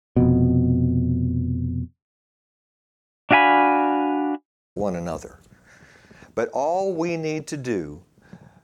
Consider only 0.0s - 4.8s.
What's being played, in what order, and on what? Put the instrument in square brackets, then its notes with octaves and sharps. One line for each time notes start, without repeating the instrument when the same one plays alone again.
[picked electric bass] F1 F2 B2
[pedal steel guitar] D4 F#4 F5 G#5 B5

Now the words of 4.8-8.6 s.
one another. But all we need to do